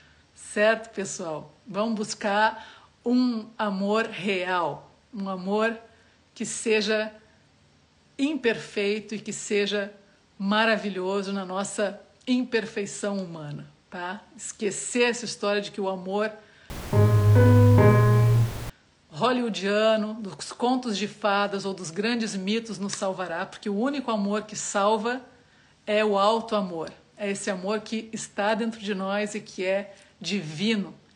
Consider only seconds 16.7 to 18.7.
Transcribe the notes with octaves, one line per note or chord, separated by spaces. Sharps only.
G#2 G#3
A2
G#2
B3
A#2 G#3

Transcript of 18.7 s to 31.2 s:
hollywoodiano, dos contos de fadas ou dos grandes mitos nos salvará, porque o único amor que salva é o alto amor. É esse amor que está dentro de nós e que é divino